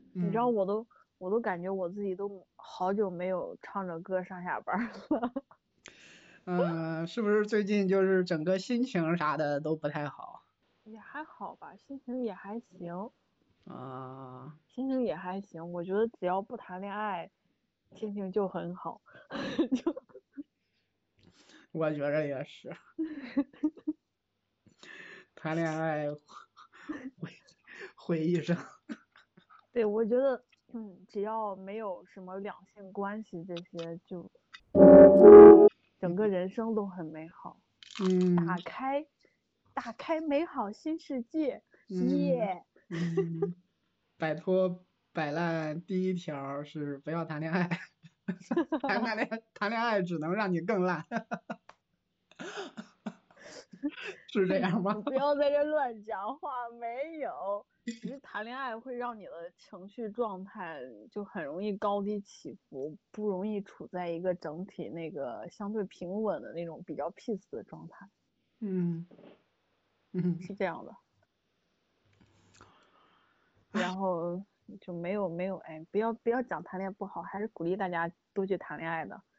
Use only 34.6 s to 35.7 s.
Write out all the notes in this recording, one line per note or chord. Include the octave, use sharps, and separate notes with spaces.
F2 F#3 G3 C#4 D5
A3 E4 F#4 G#4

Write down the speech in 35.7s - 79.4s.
整个人生都很美好。嗯。打开，打开美好新世界，耶！嗯。摆脱摆烂第一条是不要谈恋爱，谈谈恋谈恋爱只能让你更烂。是这样吗？不要在这乱讲话，没有。其实谈恋爱会让你的情绪状态就很容易高低起伏，不容易处在一个整体那个相对平稳的那种比较 peace 的状态。嗯，嗯，是这样的。然后就没有没有哎，不要不要讲谈恋爱不好，还是鼓励大家多去谈恋爱的。